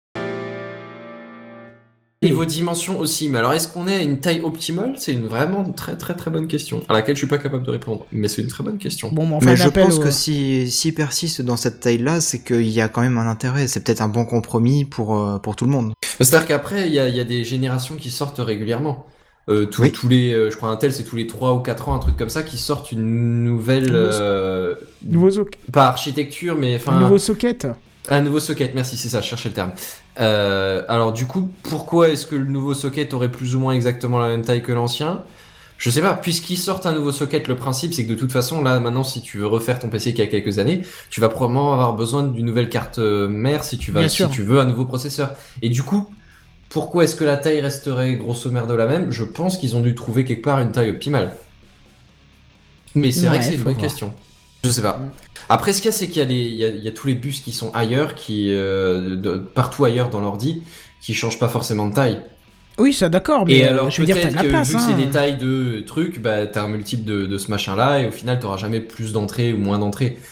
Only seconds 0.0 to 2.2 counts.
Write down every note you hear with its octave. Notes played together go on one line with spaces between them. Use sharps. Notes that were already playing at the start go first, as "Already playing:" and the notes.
A#2 F3 G#3 E4 G4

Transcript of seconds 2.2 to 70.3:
niveau dimension aussi. Mais alors, est-ce qu'on est à une taille optimale? C'est une vraiment très très très bonne question. À laquelle je suis pas capable de répondre. Mais c'est une très bonne question. Bon, enfin, Mais un je pense au- que si s'il persiste dans cette taille-là, c'est qu'il y a quand même un intérêt. C'est peut-être un bon compromis pour, euh, pour tout le monde. C'est-à-dire qu'après, il y a, il y a des générations qui sortent régulièrement. Euh, tous, Oui. tous les, euh, je crois un tel, c'est tous les 3 ou 4 ans, un truc comme ça, qui sortent une nouvelle, Nouveau- euh, Nouveau, soc- pas architecture, mais enfin, nouveau socket. Un nouveau socket, merci, c'est ça, je cherchais le terme. Euh, alors du coup, pourquoi est-ce que le nouveau socket aurait plus ou moins exactement la même taille que l'ancien? Je sais pas, puisqu'ils sortent un nouveau socket, le principe c'est que de toute façon, là maintenant, si tu veux refaire ton PC qui a quelques années, tu vas probablement avoir besoin d'une nouvelle carte euh, mère si tu, vas, si tu veux un nouveau processeur. Et du coup, pourquoi est-ce que la taille resterait grosso merdo la même? Je pense qu'ils ont dû trouver quelque part une taille optimale. Mais c'est vrai que c'est une bonne voir. question. Je sais pas. Après, ce qu'il y a, c'est qu'il y, a les- il y, a, il y a tous les bus qui sont ailleurs, qui euh, de- partout ailleurs dans l'ordi, qui changent pas forcément de taille. Oui, ça d'accord, mais Et euh, alors, je veux dire, t'as la que place. vu que hein. c'est des tailles de trucs, bah, t'as un multiple de, de ce machin-là, et au final, t'auras jamais plus d'entrées ou moins d'entrées.